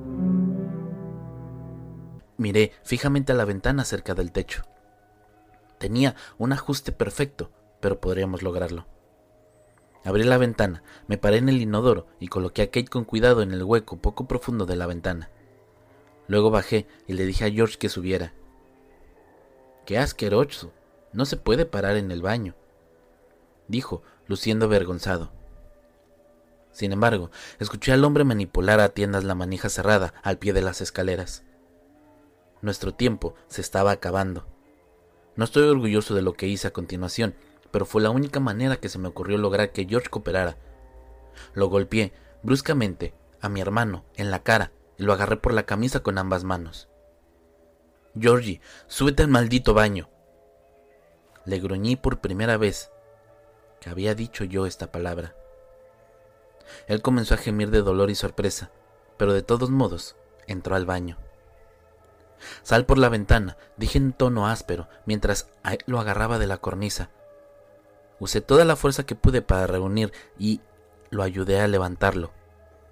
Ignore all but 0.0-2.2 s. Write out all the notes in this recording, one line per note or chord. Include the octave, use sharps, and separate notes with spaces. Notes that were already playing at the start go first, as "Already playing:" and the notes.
Already playing: D2 C3
D3 F#3
E3 G3
C2 B2 E3